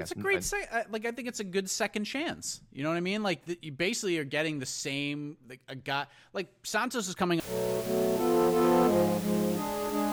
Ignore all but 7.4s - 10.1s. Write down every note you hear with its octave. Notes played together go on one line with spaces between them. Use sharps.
B2 F#3 A3
B2 F#3 A3
F3 B3 F4 A4
F3 B3 F4 A4
G#2 F3 G#3
G#2 F3 G#3
G#3 D4 G#4
G#3 D4 G#4